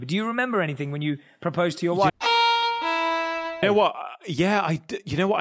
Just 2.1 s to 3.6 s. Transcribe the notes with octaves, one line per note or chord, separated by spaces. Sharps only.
A#4
E4